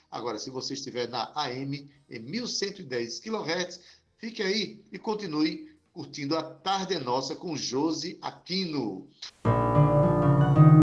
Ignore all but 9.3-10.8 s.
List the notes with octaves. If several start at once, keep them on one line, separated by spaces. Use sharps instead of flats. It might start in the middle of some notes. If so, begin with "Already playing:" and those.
A#1
D3
F3
C#3
F#5
D#3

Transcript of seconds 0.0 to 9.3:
Agora, se você estiver na AM em 1110 kHz, fique aí e continue curtindo a Tarde Nossa com Josi Aquino.